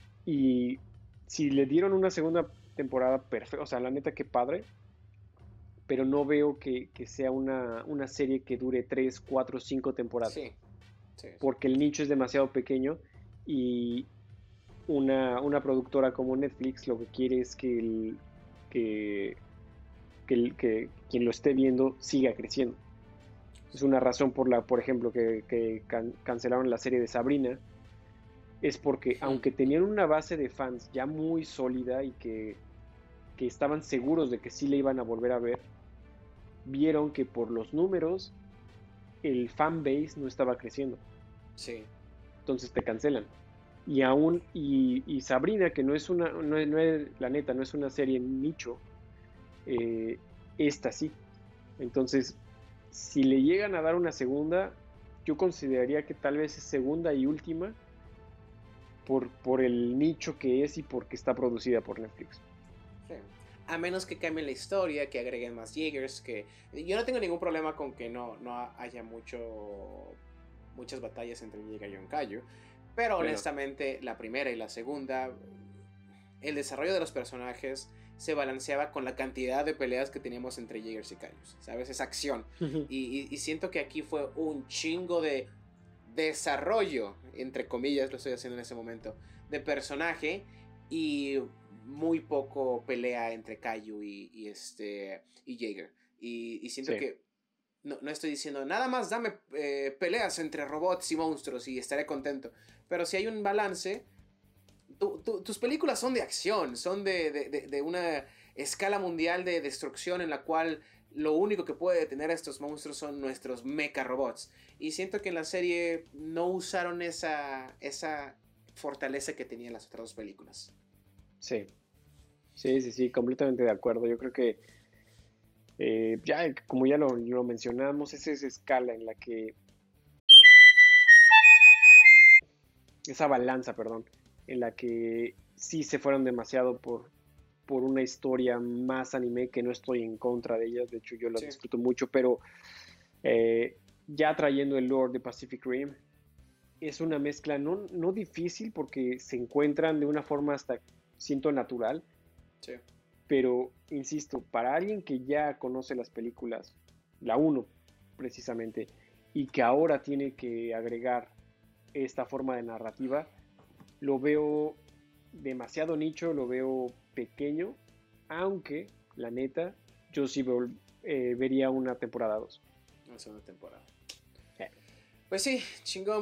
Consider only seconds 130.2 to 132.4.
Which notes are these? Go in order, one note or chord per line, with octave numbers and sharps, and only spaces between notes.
G7
B6
B6
A#6
A5
D#7
D#7
D#7
C7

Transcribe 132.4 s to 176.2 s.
esa balanza, perdón, en la que sí se fueron demasiado por, por una historia más anime, que no estoy en contra de ella, de hecho yo la Sí. disfruto mucho, pero eh, ya trayendo el lore de Pacific Rim, es una mezcla no, no difícil porque se encuentran de una forma hasta, siento, natural, Sí. Pero, insisto, para alguien que ya conoce las películas, la 1 precisamente, y que ahora tiene que agregar esta forma de narrativa, lo veo demasiado nicho, lo veo pequeño, aunque, la neta, yo sí vol- eh, vería una temporada 2. La segunda temporada. Pues sí, chingón.